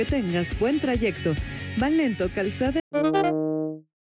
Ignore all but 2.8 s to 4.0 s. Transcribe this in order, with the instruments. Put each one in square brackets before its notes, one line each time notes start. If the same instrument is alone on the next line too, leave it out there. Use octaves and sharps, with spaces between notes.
[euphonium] D#3 [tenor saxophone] D4
[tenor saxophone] D#4
G4
F4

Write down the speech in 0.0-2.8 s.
tengas buen trayecto. Van lento, calzada